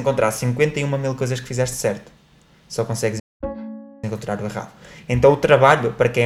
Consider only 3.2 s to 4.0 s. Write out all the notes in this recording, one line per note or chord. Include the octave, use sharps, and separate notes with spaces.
A3 C#4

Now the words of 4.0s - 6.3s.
encontrar o errado. Então o trabalho, para quem